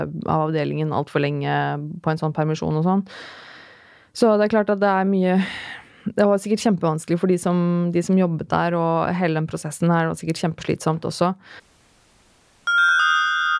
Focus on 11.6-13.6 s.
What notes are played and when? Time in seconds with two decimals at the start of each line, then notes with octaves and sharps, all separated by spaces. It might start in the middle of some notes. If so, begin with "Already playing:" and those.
12.67 F6
12.78 G6
12.89 F#6
12.99 D#6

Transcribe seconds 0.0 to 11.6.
av avdelingen altfor lenge på en sånn permisjon og sånn. Så det er klart at det er mye det var sikkert kjempevanskelig for de som, de som, jobbet der, og hele den prosessen her var sikkert kjempeslitsomt også.